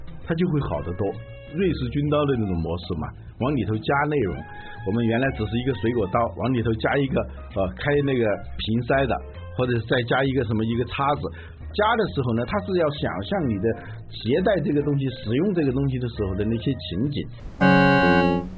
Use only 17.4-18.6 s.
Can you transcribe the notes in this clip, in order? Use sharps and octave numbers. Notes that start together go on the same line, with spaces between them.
C#3 F#3 C#4 C5 F#5
F2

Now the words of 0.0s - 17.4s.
它就会好得多。瑞士军刀的那种模式嘛，往里头加内容。我们原来只是一个水果刀，往里头加一个呃开那个瓶塞的，或者再加一个什么一个叉子。加的时候呢，它是要想象你的携带这个东西、使用这个东西的时候的那些情景，